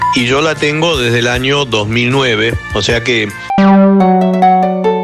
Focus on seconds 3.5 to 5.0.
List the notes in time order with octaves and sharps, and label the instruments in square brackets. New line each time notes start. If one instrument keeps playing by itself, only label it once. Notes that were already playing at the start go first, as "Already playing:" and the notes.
Already playing: [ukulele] G5
[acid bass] G3
[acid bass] F#3 [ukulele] F#5
[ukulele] E5
E5
F#5
D5
A4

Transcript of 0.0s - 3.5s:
Y yo la tengo desde el año 2009, o sea que